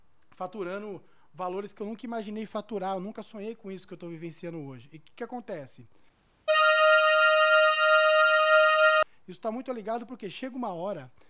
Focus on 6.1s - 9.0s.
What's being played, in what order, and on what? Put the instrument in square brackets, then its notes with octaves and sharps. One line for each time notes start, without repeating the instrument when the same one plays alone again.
[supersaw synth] D#5 F6